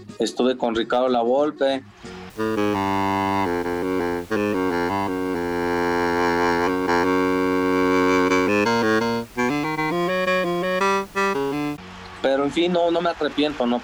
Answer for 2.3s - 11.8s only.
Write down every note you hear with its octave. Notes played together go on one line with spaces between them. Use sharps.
A2
G#2
G2
F2
F2
F#2
F2
A2
G#2
F#2
F2
G2
F#2
F2
F#2
F2
F#2
F#2
G#2
A#2
A2
A#2
B2
D3
D#3
D#3
F3
F#3
F#3
F3
F#3
G3
G3
C#3
D3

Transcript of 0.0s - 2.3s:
estuve con Ricardo Lavolpe,